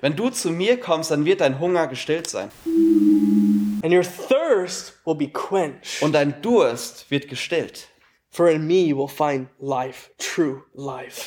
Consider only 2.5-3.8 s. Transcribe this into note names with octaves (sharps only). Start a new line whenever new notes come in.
E4
G#3
D#4
D4
G#3